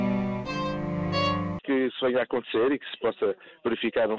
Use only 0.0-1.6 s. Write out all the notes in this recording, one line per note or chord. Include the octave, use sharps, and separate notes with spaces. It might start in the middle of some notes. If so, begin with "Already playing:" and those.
Already playing: B2 G3
G2 D3 F3 C5
C#5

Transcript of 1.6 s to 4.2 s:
que isso venha a acontecer e que se possa verificar no